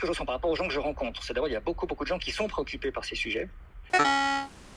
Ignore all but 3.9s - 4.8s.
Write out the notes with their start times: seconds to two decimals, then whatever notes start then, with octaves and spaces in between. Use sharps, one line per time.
3.93 F#4
3.99 D3
4.04 C#4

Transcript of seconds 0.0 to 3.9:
que je ressens par rapport aux gens que je rencontre, c'est d'abord il y a beaucoup beaucoup de gens qui sont préoccupés par ces sujets,